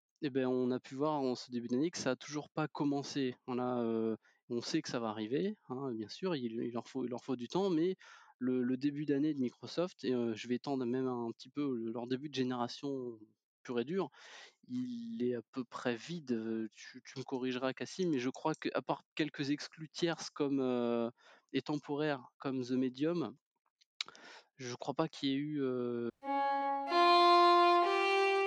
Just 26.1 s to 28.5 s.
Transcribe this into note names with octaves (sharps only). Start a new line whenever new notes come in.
C#4
F4
G4